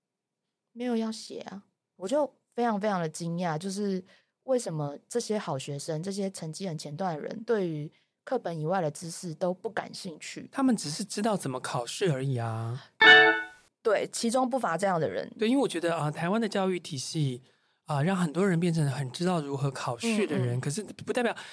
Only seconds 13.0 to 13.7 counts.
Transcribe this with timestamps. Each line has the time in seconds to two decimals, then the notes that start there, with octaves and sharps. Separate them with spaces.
13.02 A4
13.04 E4
13.07 F#5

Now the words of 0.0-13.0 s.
没有要写啊，我就非常非常的惊讶，就是为什么这些好学生，这些成绩很前段的人，对于课本以外的知识都不感兴趣？他们只是知道怎么考试而已啊。